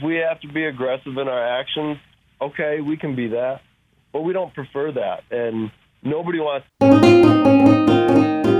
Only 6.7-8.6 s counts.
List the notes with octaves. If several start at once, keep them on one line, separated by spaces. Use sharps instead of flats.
C#4
D#4
C4 F4
D#4
C4
C#4
C4
D#4
D#3 F4
C#4
D#3 D#4
G3 F4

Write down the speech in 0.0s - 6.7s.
we have to be aggressive in our actions, okay, we can be that. But we don't prefer that. And nobody wants